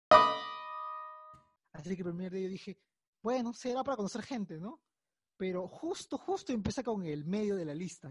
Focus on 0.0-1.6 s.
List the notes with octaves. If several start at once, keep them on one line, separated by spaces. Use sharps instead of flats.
D#5 B5 D6